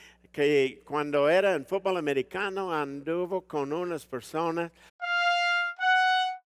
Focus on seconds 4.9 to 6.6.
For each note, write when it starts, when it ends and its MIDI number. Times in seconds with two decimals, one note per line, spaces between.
5.02 5.69 77
5.80 6.33 78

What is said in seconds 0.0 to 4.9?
que cuando era en fútbol americano anduvo con unas personas